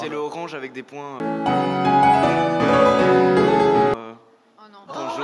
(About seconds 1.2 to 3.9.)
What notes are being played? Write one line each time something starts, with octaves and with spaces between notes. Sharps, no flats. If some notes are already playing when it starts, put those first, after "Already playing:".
Already playing: E3 A3 C#4
C#3 F#3 B3 F#5
C#3 G#3 C#4 G#5
F#5
E5
E3 B3 D5
B2 A3 C#4 D5
B4
C#5
B4
C#3 F#3 B3 F#4
E3 A3 C#4 G#4
A4
G#4
B2 A3 C#4